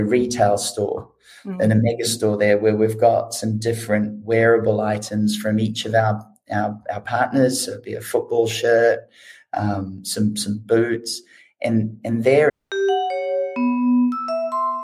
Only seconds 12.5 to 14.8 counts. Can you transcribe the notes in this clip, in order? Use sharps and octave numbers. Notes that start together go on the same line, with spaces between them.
G4
F#5
C#5
B3
E6
E5
C6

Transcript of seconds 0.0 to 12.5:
retail store mm. in a mega store there where we've got some different wearable items from each of our our, our partners. So it'd be a football shirt, um, some some boots, and and there